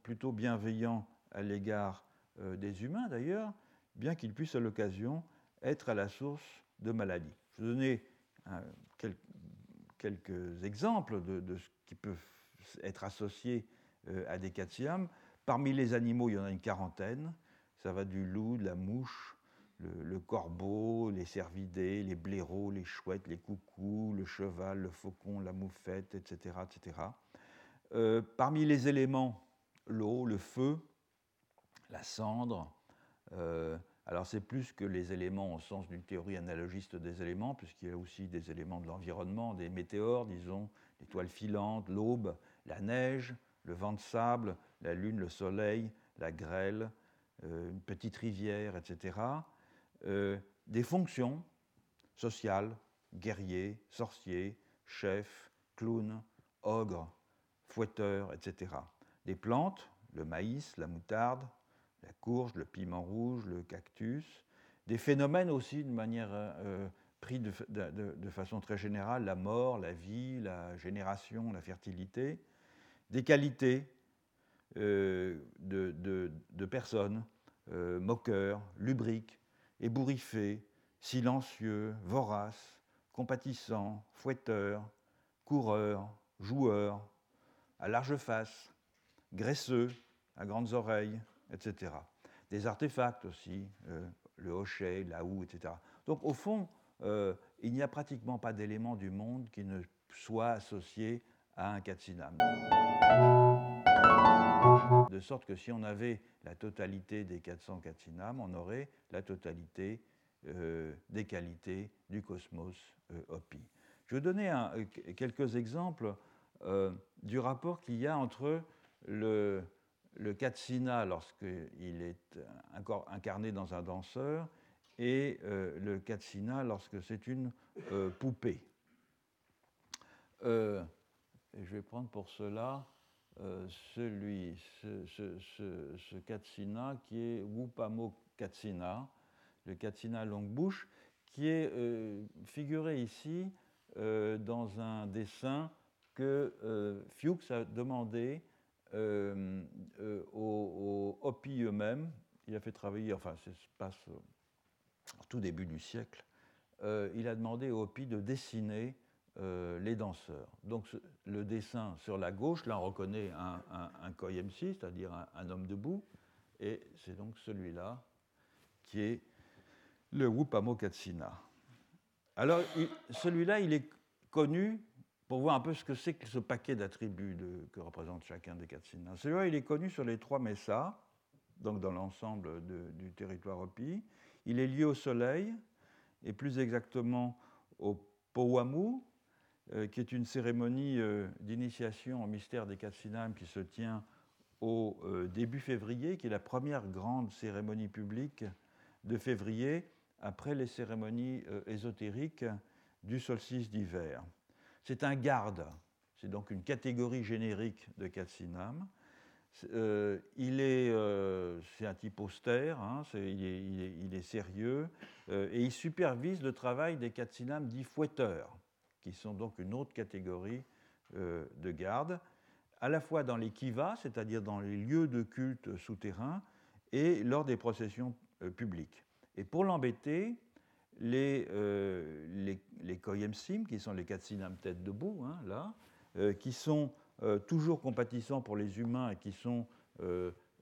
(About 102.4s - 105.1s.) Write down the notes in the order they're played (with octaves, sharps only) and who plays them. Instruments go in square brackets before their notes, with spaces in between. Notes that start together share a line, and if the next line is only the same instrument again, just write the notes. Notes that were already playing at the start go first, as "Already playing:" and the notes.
Already playing: [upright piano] F#5
A5
F#5
[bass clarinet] B2 [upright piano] E5
[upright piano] F#5
F#6
E6
C#6
B5
A5
[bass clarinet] B2 [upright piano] C#6
[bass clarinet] B2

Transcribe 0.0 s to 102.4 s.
plutôt bienveillants à l'égard des humains d'ailleurs, bien qu'ils puissent à l'occasion être à la source de maladies. Je vais donner quelques exemples de, ce qui peut être associé euh, à des Katsiam. Parmi les animaux, il y en a une quarantaine. Ça va du loup, de la mouche, le, corbeau, les cervidés, les blaireaux, les chouettes, les coucous, le cheval, le faucon, la moufette, etc. etc. Euh, parmi les éléments, l'eau, le feu, la cendre, euh, alors c'est plus que les éléments au sens d'une théorie analogiste des éléments, puisqu'il y a aussi des éléments de l'environnement, des météores, disons, les toiles filantes, l'aube, la neige, le vent de sable, la lune, le soleil, la grêle, euh, une petite rivière, etc. Euh, des fonctions sociales, guerriers, sorciers, chefs, clowns, ogres, fouetteurs, etc. Des plantes, le maïs, la moutarde, la courge, le piment rouge, le cactus, des phénomènes aussi de manière euh, pris de, façon très générale, la mort, la vie, la génération, la fertilité, des qualités euh, de, personnes, moqueurs, lubriques, ébouriffés, silencieux, voraces, compatissants, fouetteurs, coureurs, joueurs, à large face, graisseux, à grandes oreilles, etc. Des artefacts aussi, euh, le hochet, la houe, etc. Donc au fond, euh, il n'y a pratiquement pas d'élément du monde qui ne soit associé à un Katsinam.